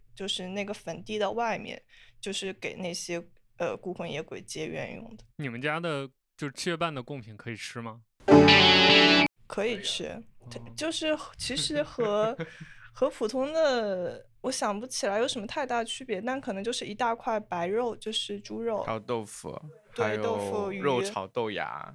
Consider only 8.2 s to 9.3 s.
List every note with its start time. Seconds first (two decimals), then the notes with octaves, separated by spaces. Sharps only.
8.28 F#2 D3 A3 D4 G4
8.49 G3
8.59 F#3
8.90 E3